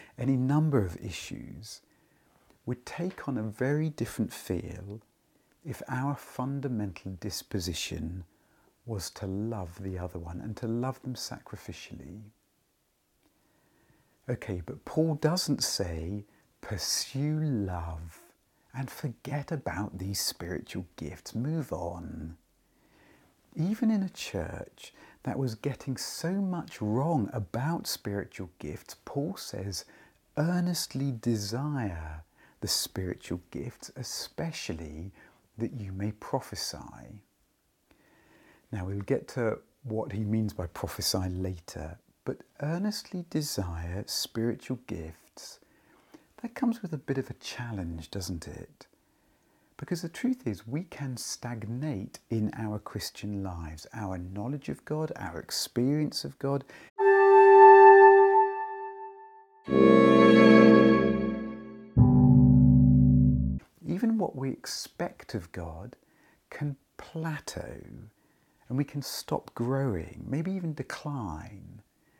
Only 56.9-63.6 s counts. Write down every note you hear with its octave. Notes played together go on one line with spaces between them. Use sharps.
G4 A5
C2 A3 C#5
C#2 B2 G3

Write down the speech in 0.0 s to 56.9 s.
any number of issues would take on a very different feel if our fundamental disposition was to love the other one and to love them sacrificially. Okay, but Paul doesn't say pursue love and forget about these spiritual gifts. Move on. Even in a church that was getting so much wrong about spiritual gifts, Paul says earnestly desire the spiritual gifts, especially that you may prophesy. Now we'll get to what he means by prophesy later, but earnestly desire spiritual gifts, that comes with a bit of a challenge, doesn't it? Because the truth is, we can stagnate in our Christian lives. Our knowledge of God, our experience of God,